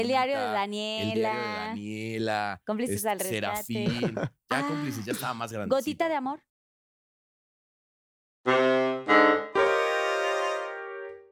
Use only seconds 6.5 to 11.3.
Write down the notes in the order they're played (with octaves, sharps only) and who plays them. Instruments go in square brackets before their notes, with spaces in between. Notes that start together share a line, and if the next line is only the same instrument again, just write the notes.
[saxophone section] C3
G#2 D3
[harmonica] F4 C5 D#5 [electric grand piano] G4 A#4 C#5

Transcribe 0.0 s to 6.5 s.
El diario de El Daniela. diario de Daniela. Cómplices al rescate. Serafín. Ya Ah, cómplices, ya estaba más grande. Gotita de amor.